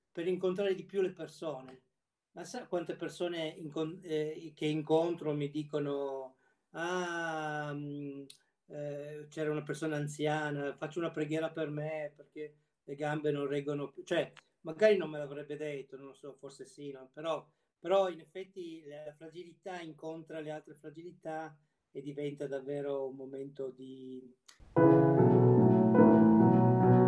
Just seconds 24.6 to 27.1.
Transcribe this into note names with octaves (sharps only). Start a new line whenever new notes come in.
C#3 E3 B4
B2 F#3 A4
A2 F#3
B4
A2 E3 A#4
B2 F#3
B2 F#3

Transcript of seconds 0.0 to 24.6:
per incontrare di più le persone. Ma sa quante persone incon- eh, che incontro mi dicono, ah, mh, mm, eh, c'era una persona anziana, faccio una preghiera per me perché le gambe non reggono più. Cioè, magari non me l'avrebbe detto, non lo so, forse sì, no? però, però in effetti la fragilità incontra le altre fragilità e diventa davvero un momento di,